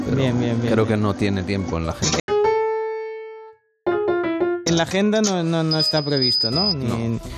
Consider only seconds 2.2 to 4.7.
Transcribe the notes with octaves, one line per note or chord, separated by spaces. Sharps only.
G#4
A4
F4
G#4
F4
E4
F4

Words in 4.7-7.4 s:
En la agenda no, no, no está previsto, ¿no? Ni-